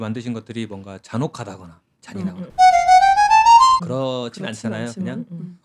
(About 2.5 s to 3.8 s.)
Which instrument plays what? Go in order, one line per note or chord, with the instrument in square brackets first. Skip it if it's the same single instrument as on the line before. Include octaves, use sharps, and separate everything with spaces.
[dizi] F#5
F5
F#5
G5
G#5
A5
A#5
C6